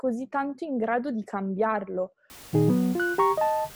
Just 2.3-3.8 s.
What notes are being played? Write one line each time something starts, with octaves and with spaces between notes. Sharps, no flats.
A#2 D#3 D#4 G#4
F#3 B3
F4 F#6
G4 A#5 C#6
D#5 A5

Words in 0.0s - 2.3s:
così tanto in grado di cambiarlo